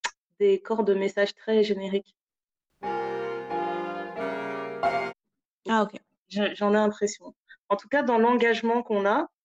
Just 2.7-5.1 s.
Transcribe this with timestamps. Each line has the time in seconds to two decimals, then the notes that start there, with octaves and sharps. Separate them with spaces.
2.83 C3 G3 A#3 F4 G#5
3.49 G2 F3 A#3 F4 G#5
4.16 C#3 G3 A#3 E5
4.83 C3 F3 A#3 F5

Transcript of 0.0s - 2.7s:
des corps de messages très génériques.